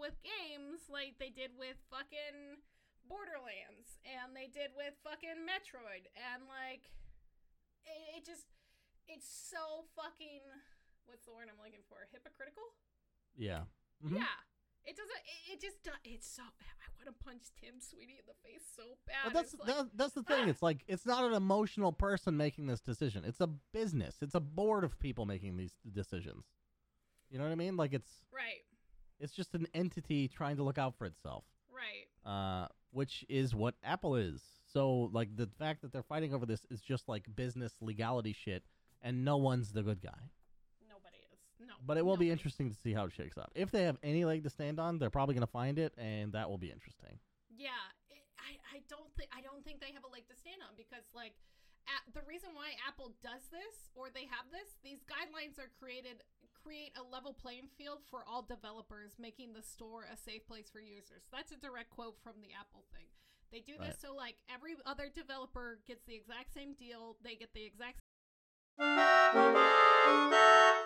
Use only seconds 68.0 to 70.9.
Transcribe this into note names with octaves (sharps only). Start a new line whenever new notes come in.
D4 F5
F#4 E5 G5 A#5 E6
A#3 C#4 G4 A#4
G#4 A4 C5 D5 D#5 F5
D4 C#6 D#6
F#4 A4 E5 A#5 C#6 G6